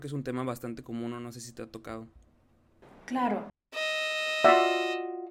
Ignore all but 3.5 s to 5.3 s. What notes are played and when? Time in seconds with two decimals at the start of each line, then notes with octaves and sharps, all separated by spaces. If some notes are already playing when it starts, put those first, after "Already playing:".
3.74 D#5 E6
4.44 F4 F#4 D5 E5 F#5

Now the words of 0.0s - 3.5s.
que es un tema bastante común, no sé si te ha tocado. Claro,